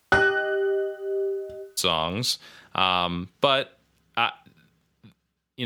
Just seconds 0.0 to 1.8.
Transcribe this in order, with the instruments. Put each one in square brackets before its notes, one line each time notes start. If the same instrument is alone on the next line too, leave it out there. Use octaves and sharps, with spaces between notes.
[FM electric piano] G4 D#5 [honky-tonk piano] F#6